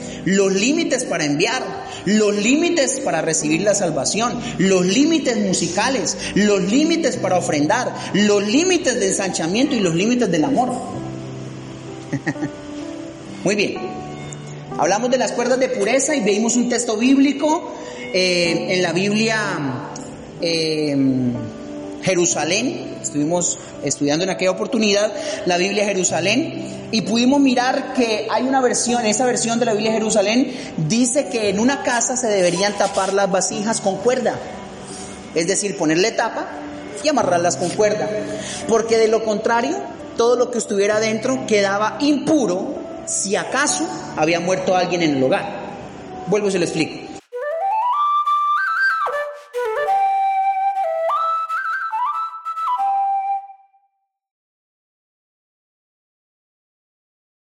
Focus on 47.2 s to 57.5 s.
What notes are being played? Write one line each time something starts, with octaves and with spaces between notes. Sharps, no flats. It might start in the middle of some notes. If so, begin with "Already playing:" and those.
B4
D5
E5
G5
A5
B5
D6
D6
G6
E6
G6
E6
D6
B4
D5
B4
A4
D5
G5
G5
E5
D6
E6
E6
G6
E6
G6
E6
A5
B5
D6
E6
E6
E6
B5
G5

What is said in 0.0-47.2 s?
Los límites para enviar, los límites para recibir la salvación, los límites musicales, los límites para ofrendar, los límites de ensanchamiento y los límites del amor. Muy bien. Hablamos de las cuerdas de pureza y veimos un texto bíblico eh, en la Biblia eh, Jerusalén. Estuvimos estudiando en aquella oportunidad la Biblia Jerusalén y pudimos mirar que hay una versión, esa versión de la Biblia Jerusalén dice que en una casa se deberían tapar las vasijas con cuerda. Es decir, ponerle tapa y amarrarlas con cuerda. Porque de lo contrario, todo lo que estuviera dentro quedaba impuro si acaso había muerto alguien en el hogar. Vuelvo y se lo explico.